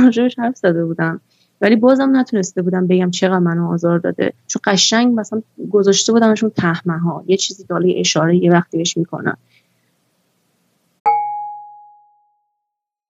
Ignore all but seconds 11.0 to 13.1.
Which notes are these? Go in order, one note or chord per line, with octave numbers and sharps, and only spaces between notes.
G5 G#5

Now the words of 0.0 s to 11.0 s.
راجبش حرف زده بودم. ولی بازم نتونسته بودم بگم چقدر منو آزار داده. چون قشنگ مثلا گذاشته بودمشون تهمه ها یه چیزی یه اشاره یه وقتی بهش می‌کنم.